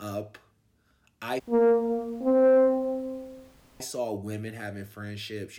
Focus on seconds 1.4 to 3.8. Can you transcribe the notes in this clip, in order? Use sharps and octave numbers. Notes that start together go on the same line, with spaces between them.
A#3
C4